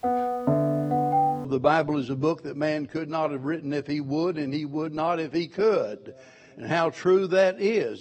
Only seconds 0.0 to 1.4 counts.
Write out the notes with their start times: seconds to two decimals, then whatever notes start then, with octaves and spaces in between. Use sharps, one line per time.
0.03 B3 F#5
0.47 D3 E5
0.91 B3 F#5
1.12 G5